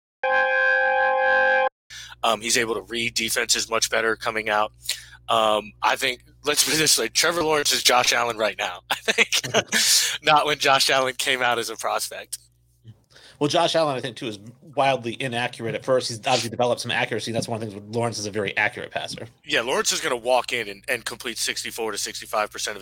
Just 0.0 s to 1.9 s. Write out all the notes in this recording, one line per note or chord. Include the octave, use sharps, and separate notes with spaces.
C5 G5 G#5